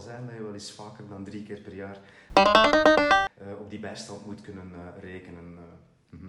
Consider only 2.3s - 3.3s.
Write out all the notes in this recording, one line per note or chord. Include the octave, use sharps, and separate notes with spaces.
G3
G#3
A3
D4
D#4
D#4
D4
G4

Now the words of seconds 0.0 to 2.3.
zijn dat je wel eens vaker dan drie keer per jaar